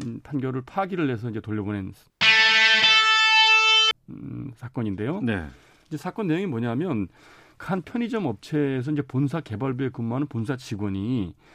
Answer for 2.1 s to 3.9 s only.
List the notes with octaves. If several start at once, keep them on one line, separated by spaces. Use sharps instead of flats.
A3
A4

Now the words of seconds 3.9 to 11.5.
음, 사건인데요. 네. 이제 사건 내용이 뭐냐면 한 편의점 업체에서 이제 본사 개발부에 근무하는 본사 직원이